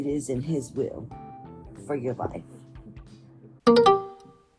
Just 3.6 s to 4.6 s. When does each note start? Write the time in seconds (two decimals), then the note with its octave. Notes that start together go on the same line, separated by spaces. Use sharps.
3.67 A#3
3.77 A#4
3.86 G4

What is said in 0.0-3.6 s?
is in His will for your life.